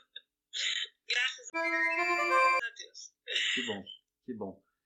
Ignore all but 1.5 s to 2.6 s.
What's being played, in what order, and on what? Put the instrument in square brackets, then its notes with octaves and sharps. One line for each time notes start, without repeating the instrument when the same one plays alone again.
[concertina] E4 [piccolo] D7
[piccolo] C7
A#6
C7
E7
[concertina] F4 [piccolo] D7
[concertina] F4
D5
C5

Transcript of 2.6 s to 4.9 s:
a Deus. Que bom, que bom.